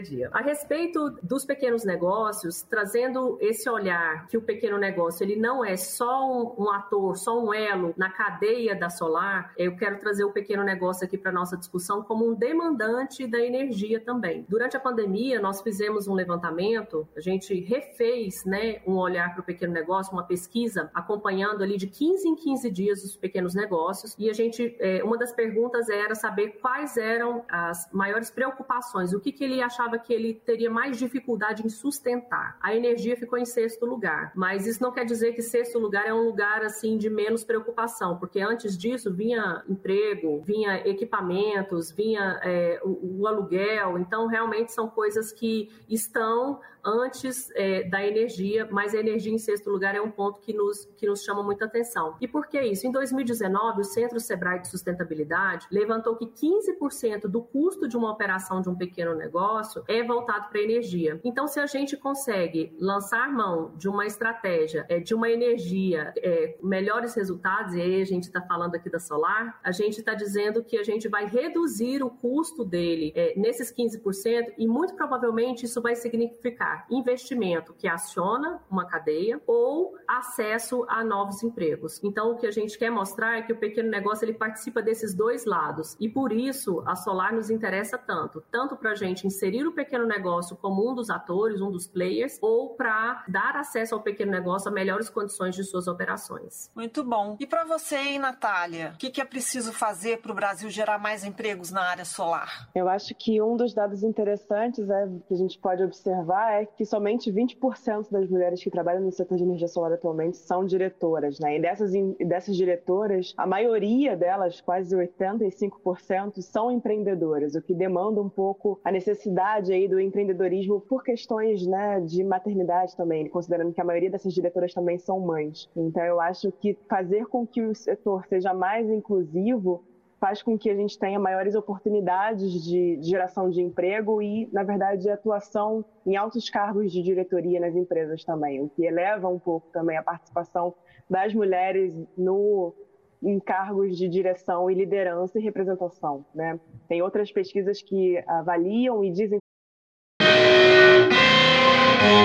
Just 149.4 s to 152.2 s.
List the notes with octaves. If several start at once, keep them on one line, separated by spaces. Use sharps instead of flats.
D#4 F#4
B3 C5
G#2 G#4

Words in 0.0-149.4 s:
a dia. A respeito dos pequenos negócios, trazendo esse olhar que o pequeno negócio ele não é só um, um ator, só um elo na cadeia da solar, eu quero trazer o pequeno negócio aqui para nossa discussão como um demandante da energia também. Durante a pandemia, nós fizemos um levantamento, a gente refez, né, um olhar para o pequeno negócio, uma pesquisa acompanhando ali de 15 em 15 dias os pequenos negócios e a gente, é, uma das perguntas era saber quais eram as maiores preocupações, o que, que ele achava achava que ele teria mais dificuldade em sustentar. A energia ficou em sexto lugar, mas isso não quer dizer que sexto lugar é um lugar assim de menos preocupação, porque antes disso vinha emprego, vinha equipamentos, vinha é, o, o, aluguel, então realmente são coisas que estão antes é, da energia, mas a energia em sexto lugar é um ponto que nos, que nos chama muita atenção. E por que isso? Em 2019, o Centro Sebrae de Sustentabilidade levantou que 15% do custo de uma operação de um pequeno negócio é voltado para energia. Então, se a gente consegue lançar mão de uma estratégia, é, de uma energia, é, melhores resultados, e aí a gente está falando aqui da solar, a gente está dizendo que a gente vai reduzir o custo dele é, nesses 15% e muito provavelmente isso vai significar investimento que aciona uma cadeia ou acesso a novos empregos. Então, o que a gente quer mostrar é que o pequeno negócio ele participa desses dois lados e por isso a Solar nos interessa tanto, tanto para a gente inserir o pequeno negócio como um dos atores, um dos players, ou para dar acesso ao pequeno negócio a melhores condições de suas operações. Muito bom. E para você, hein, Natália, o que, que é preciso fazer para o Brasil gerar mais empregos na área solar? Eu acho que um dos dados interessantes é, que a gente pode observar é que somente 20% das mulheres que trabalham no setor de energia solar atualmente são diretoras, né? E dessas, dessas diretoras, a maioria delas, quase 85%, são empreendedoras, o que demanda um pouco a necessidade aí do empreendedorismo por questões, né, de maternidade também, considerando que a maioria dessas diretoras também são mães. Então eu acho que fazer com que o setor seja mais inclusivo faz com que a gente tenha maiores oportunidades de geração de emprego e, na verdade, atuação em altos cargos de diretoria nas empresas também, o que eleva um pouco também a participação das mulheres no em cargos de direção e liderança e representação. Né? Tem outras pesquisas que avaliam e dizem